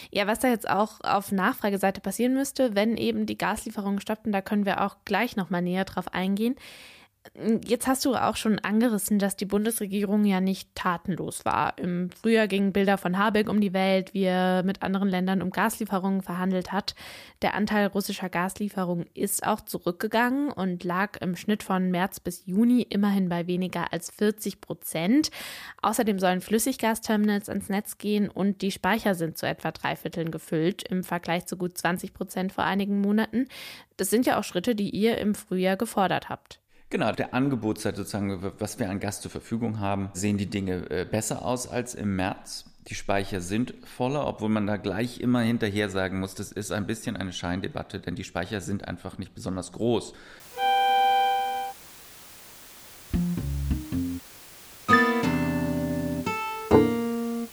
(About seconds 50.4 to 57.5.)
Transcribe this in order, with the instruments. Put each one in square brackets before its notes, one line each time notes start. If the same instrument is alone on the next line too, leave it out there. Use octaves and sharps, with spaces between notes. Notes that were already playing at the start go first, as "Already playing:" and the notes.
[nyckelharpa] B4 G5
[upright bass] F3
C#2
D#4
F2
[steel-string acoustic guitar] A#3 B3 E4 [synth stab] D#6 A6
[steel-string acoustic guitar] E2 C3 D4
A4
[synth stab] E2 A2 D3 [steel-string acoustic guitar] A#3